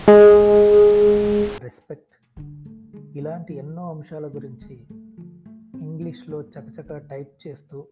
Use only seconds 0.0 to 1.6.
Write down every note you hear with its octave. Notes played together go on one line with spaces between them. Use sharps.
G#3 G#4